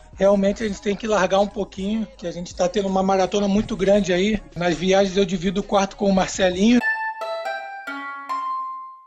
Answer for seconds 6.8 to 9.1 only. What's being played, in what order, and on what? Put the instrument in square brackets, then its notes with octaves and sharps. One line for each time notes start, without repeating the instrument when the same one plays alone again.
[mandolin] A5
E5
G5
C#4
C6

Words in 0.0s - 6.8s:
realmente a gente tem que largar um pouquinho, que a gente está tendo uma maratona muito grande aí. Nas viagens eu divido o quarto com o Marcelinho,